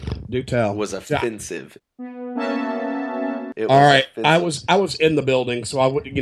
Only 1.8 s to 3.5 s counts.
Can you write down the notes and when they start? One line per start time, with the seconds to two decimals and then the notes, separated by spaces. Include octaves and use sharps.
1.99 B3
2.35 A#3 B3 C#4 F#4 E5 A5